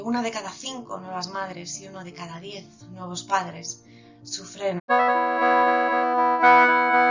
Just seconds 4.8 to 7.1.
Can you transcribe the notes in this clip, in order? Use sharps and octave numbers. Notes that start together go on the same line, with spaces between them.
B3 C#5
E5
C#5
E4
B3
E4
B3
E4
B3 F#5
E4
B3